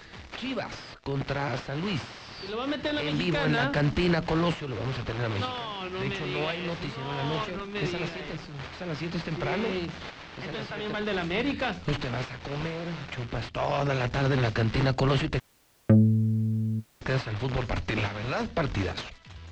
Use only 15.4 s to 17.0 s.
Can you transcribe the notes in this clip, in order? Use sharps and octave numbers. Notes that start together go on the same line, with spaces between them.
A2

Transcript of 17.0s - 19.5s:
quedas al fútbol partir. La verdad, partidazo.